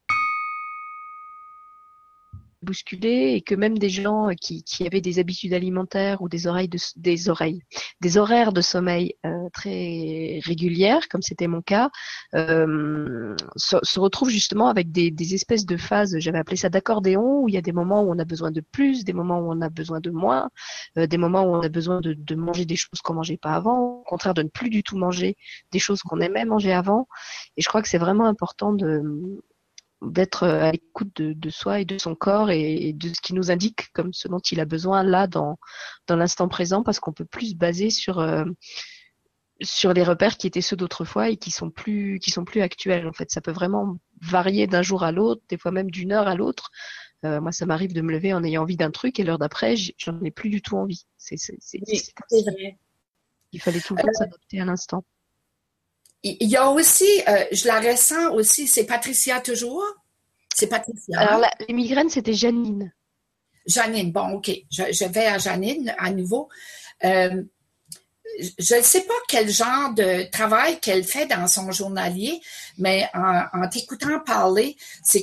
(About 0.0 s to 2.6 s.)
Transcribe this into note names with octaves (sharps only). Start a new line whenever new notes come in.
D#6 C#7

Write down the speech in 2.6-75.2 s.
bousculés et que même des gens qui, qui avaient des habitudes alimentaires ou des oreilles de, des oreilles, des horaires de sommeil euh, très régulières, comme c'était mon cas, euh, se, se, retrouvent justement avec des, des espèces de phases, j'avais appelé ça d'accordéon, où il y a des moments où on a besoin de plus, des moments où on a besoin de moins, euh, des moments où on a besoin de, de manger des choses qu'on mangeait pas avant, au contraire de ne plus du tout manger des choses qu'on aimait manger avant. Et je crois que c'est vraiment important de d'être à l'écoute de, de, soi et de son corps et, de ce qui nous indique comme ce dont il a besoin là dans dans l'instant présent parce qu'on peut plus se baser sur euh, sur les repères qui étaient ceux d'autrefois et qui sont plus qui sont plus actuels en fait. Ça peut vraiment varier d'un jour à l'autre des fois même d'une heure à l'autre. Euh, moi ça m'arrive de me lever en ayant envie d'un truc et l'heure d'après j'en ai plus du tout envie. C'est c'est il fallait tout le temps s'adapter à l'instant il y a aussi, euh, je la ressens aussi, c'est Patricia toujours? C'est Patricia. Alors, les migraines, c'était Janine. Janine, bon, OK. Je, vais à Janine à nouveau. Euh, je ne sais pas quel genre de travail qu'elle fait dans son journalier, mais en, t'écoutant parler, c'est